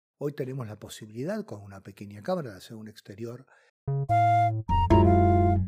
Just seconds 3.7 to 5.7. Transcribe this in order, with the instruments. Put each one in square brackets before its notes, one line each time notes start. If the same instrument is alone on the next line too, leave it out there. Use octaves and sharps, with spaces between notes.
[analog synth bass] C#3
[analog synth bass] A2 [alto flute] F5
[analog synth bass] D1 [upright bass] F2 [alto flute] A#5
[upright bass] D1 F#2 [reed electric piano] F#3 G#3 E4 [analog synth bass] F4 [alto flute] A#5
[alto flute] F5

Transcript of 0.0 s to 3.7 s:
Hoy tenemos la posibilidad con una pequeña cámara de hacer un exterior